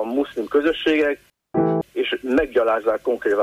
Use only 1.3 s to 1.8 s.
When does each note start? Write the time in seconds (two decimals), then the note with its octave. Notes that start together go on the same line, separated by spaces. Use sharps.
1.54 E3 A3 E4 G4